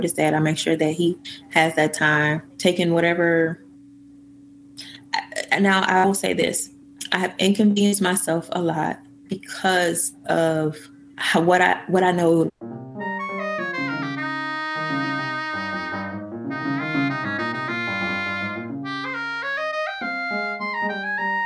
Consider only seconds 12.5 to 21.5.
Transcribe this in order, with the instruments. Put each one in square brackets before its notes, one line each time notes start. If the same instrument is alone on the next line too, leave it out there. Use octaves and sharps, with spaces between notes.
[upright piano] A#2
C3
G#3
[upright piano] G3 [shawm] A#5
[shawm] C#6
[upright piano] G3
[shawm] D#5
[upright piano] F3 [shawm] C#5
[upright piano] C#3 [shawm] C5
[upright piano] D#3 [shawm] A#4
[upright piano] C#3
[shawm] G4
D#4
[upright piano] D#3
C#3
C#3
C3
G2
F2
G2
G#2
A#2
C#3
[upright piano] C3 [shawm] D#4
[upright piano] D#3
C#3
[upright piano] D#3 [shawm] F4
[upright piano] C#3
[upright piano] C3 [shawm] D#4
[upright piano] G#2 [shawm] C#4
[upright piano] A#2 [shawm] D#4
[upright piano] C3 [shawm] D#4
[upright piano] A#2 [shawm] F4
[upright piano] G2
F2
G2
G2
G#2
A#2
C#3
[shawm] G4
C5
A#4
C#5
D#5
D#5
G5
[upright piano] C4 [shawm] F5
[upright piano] G#3
[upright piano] G#3 [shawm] C6
[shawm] A#5
[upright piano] G#3
[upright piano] G3 [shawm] G5
[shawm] G#5
[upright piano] G3 [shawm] A#5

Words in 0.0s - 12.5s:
his dad, I make sure that he has that time taking whatever. Now I will say this: I have inconvenienced myself a lot because of what I what I know